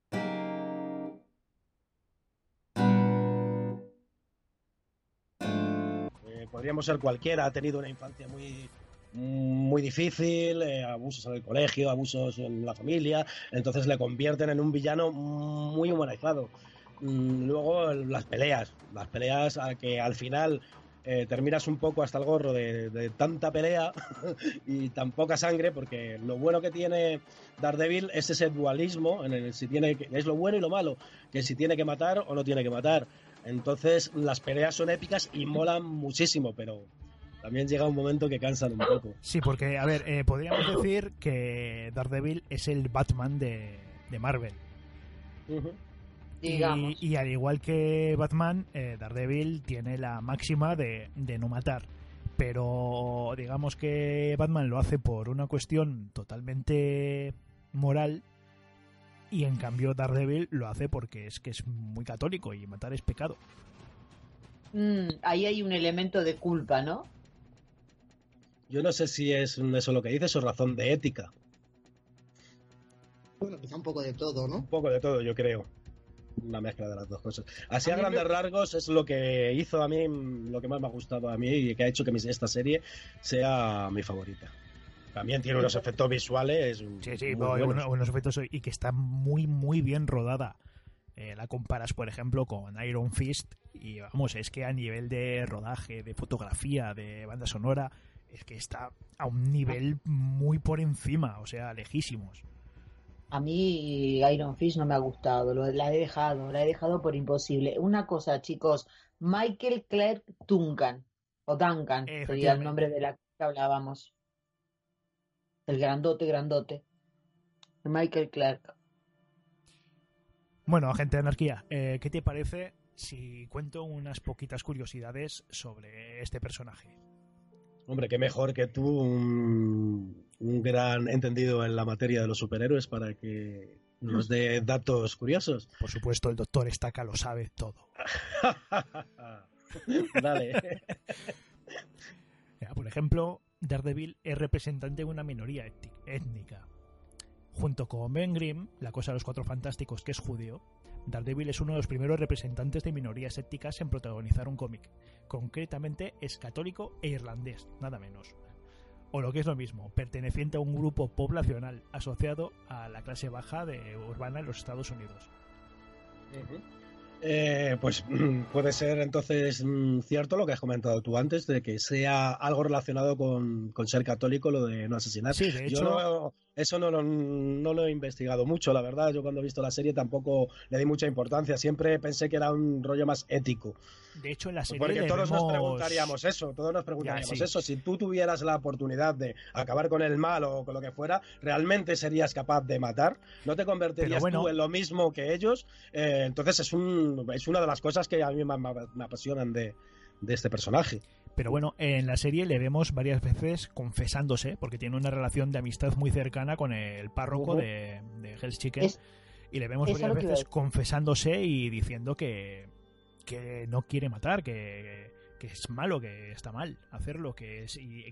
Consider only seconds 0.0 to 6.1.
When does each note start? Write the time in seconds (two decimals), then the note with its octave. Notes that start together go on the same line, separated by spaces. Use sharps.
0.12 C#3 F#3 A#3 D#4 G4
2.76 A#2 G3 B3 D4 F#4
5.41 G#2 F3 A3 D4 F4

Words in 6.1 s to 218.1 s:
Eh, podríamos ser cualquiera, ha tenido una infancia muy, muy difícil, eh, abusos en el colegio, abusos en la familia, entonces le convierten en un villano muy humanizado. Mm, Luego las peleas, las peleas a que al final eh, terminas un poco hasta el gorro de, de tanta pelea y tan poca sangre, porque lo bueno que tiene Daredevil es ese dualismo, en el si tiene es lo bueno y lo malo, que si tiene que matar o no tiene que matar. Entonces las peleas son épicas y molan muchísimo, pero también llega un momento que cansan un poco. Sí, porque, a ver, eh, podríamos decir que Daredevil es el Batman de, de Marvel. Y, y al igual que Batman, eh, Daredevil tiene la máxima de, de no matar. Pero digamos que Batman lo hace por una cuestión totalmente moral y en cambio Daredevil lo hace porque es que es muy católico y matar es pecado. Mm, ahí hay un elemento de culpa, ¿no? Yo no sé si es eso lo que dices o razón de ética. Bueno, quizá un poco de todo, Un ¿no? poco de todo, yo creo. Una mezcla de las dos cosas. Así A grandes me- rasgos es lo que hizo a mí, lo que más me ha gustado a mí y que ha hecho que esta serie sea mi favorita. También tiene unos efectos visuales. Sí, sí, muy buenos efectos y que está muy, muy bien rodada. Eh, la comparas, por ejemplo, con Iron Fist y vamos, es que a nivel de rodaje, de fotografía, de banda sonora, es que está a un nivel muy por encima, o sea, lejísimos. A mí Iron Fist no me ha gustado, lo- la he dejado, la he dejado por imposible. Una cosa, chicos, Michael Clark Duncan, o Duncan, sería el nombre de la que hablábamos. El grandote, grandote. Michael Clark. Bueno, agente de anarquía, eh, ¿qué te parece si cuento unas poquitas curiosidades sobre este personaje? Hombre, qué mejor que tú, un, un gran entendido en la materia de los superhéroes para que nos dé datos curiosos. Por supuesto, el doctor Estaca lo sabe todo. Dale. Mira, por ejemplo, Daredevil es representante de una minoría étni- étnica. Junto con Ben Grimm, la cosa de los cuatro fantásticos, que es judío, Daredevil es uno de los primeros representantes de minorías étnicas en protagonizar un cómic. Concretamente es católico e irlandés, nada menos. O lo que es lo mismo, perteneciente a un grupo poblacional asociado a la clase baja de urbana en los Estados Unidos. Eh, pues puede ser entonces mm, cierto lo que has comentado tú antes, de que sea algo relacionado con, con ser católico lo de no asesinar. Sí, de Yo no- eso no, lo- no lo he investigado mucho, la verdad. Yo cuando he visto la serie tampoco le di mucha importancia. Siempre pensé que era un rollo más ético. De hecho, en la serie Porque todos nos preguntaríamos eso, todos nos preguntaríamos sí. eso. Si tú tuvieras la oportunidad de acabar con el mal o con lo que fuera, ¿realmente serías capaz de matar? ¿No te convertirías bueno. tú en lo mismo que ellos? Eh, entonces es, un, es una de las cosas que a mí me, me- me apasionan de, de este personaje. Pero bueno, en la serie le vemos varias veces confesándose, porque tiene una relación de amistad muy cercana con el párroco Ujú. de, de Hell's Chicken. Es- y le vemos varias veces confesándose y diciendo que, que no quiere matar, que, que es malo, que está mal hacerlo, que, es, y